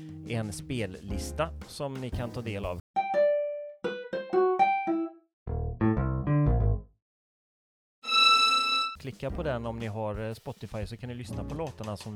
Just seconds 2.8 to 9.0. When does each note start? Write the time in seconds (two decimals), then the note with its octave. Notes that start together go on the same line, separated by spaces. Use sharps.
2.96 G5
3.14 D5
3.84 B4
4.13 C5
4.33 F#4
4.59 G5
4.87 E4
5.47 D#1
5.81 A2
5.97 C2
6.27 D3
6.46 A#1
6.60 G#1
8.07 E6